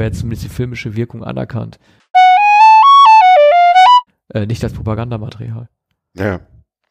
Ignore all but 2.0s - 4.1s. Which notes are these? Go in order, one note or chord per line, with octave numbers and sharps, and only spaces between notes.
F#5
G#5
A5
C#6
A5
F#5
D5
F5
F#5
B5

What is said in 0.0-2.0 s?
er hat zumindest die filmische Wirkung anerkannt,